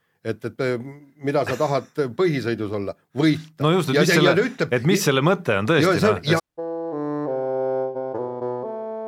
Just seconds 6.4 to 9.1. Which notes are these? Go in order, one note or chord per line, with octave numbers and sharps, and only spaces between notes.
E3
D3
C3
C3
A2
B2
B2
A3